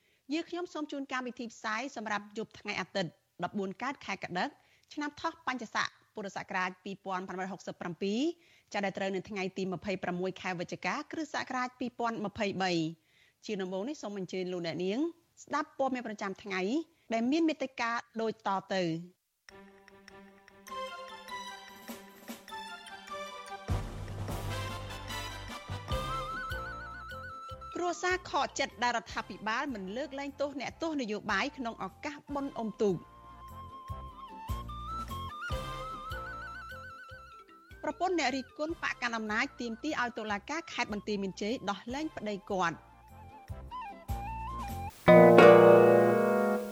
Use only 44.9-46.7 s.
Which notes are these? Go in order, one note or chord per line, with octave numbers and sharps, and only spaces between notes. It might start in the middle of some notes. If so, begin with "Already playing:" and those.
A#2 F3 B3 D#5
G#3 A#3 F#4 A#4 B4 D5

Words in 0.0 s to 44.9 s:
យើងខ្ញុំសូមជូនកម្មវិធីផ្សាយសម្រាប់យប់ថ្ងៃអាទិត្យ 14កើតខែកដិក ឆ្នាំថោះបัญចស័កពុរសករាជ 2567ចាប់ដែលត្រូវនៅថ្ងៃទី 26ខែវិច្ឆិកាគ្រិស្តសករាជ 2023ជាដំបូងនេះសូមអញ្ជើញលោកអ្នកនាង ស្ដាប់ព័ត៌មានប្រចាំថ្ងៃដែលមានមេត្តាដូចតទៅរួសារខកចិត្តដែលរដ្ឋាភិបាលមិនលើកលែងទោសអ្នកទោសនយោបាយក្នុងឱកាសបុណ្យអុំទូកប្រពន្ធអ្នករិះគន់បកកណ្ដាលអំណាចទាមទារឲ្យតុលាការខេត្តបន្ទាយមានជ័យដោះលែងប្តីគាត់